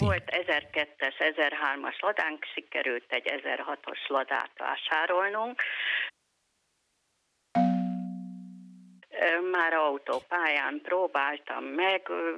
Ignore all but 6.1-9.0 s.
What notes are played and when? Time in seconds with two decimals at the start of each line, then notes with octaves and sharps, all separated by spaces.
7.55 F#3 B3 F5